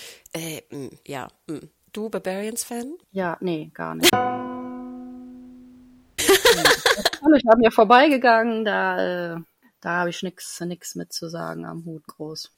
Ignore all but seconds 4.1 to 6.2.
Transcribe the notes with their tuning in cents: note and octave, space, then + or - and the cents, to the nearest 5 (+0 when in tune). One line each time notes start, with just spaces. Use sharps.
B3 +30 F4 +0 F#5 +0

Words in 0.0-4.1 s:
Äh, mh, ja, mh. Du Barbarians-Fan? Ja, nee, gar nicht.